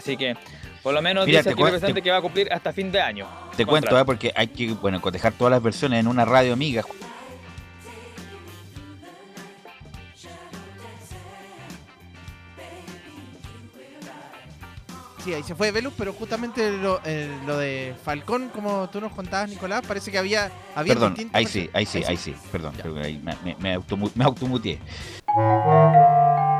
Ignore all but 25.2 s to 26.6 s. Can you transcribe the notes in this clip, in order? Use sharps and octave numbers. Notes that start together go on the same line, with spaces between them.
G#5
A2
F#5
D#3
E5
D3 F5
G5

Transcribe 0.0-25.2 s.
Así que, por lo menos Mira, dice aquí representante te- que va a cumplir hasta fin de año. Te Contrato. cuento, ¿eh? porque hay que bueno, cotejar todas las versiones en una radio amiga. Ahí se fue Velus, pero justamente lo, eh, lo de Falcón, como tú nos contabas, Nicolás, parece que había, había Perdón, ahí sí, ahí sí, ahí sí, perdón, ahí me, me, me automu- me automuteé.